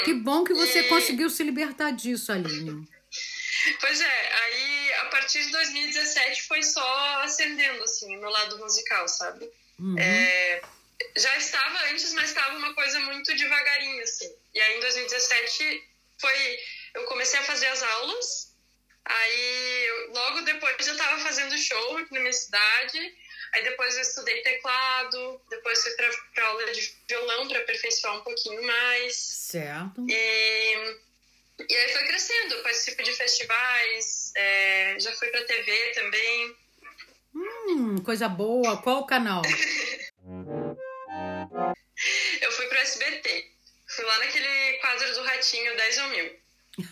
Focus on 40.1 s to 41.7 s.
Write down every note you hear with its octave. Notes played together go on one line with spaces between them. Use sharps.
F#2
E2 A#2 D3 D#3
C5
F#2 D#4 G5 A5
F3 F#3 B3 F4 G#4